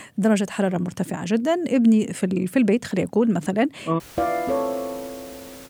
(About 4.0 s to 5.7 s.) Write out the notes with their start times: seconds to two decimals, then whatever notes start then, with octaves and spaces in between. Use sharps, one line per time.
4.18 E4 F4 B4 D5 F5
4.47 C4 A4 C#5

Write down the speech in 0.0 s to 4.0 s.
درجة حرارة مرتفعة جدا. ابني في في البيت خلينا نقول مثلا أوه.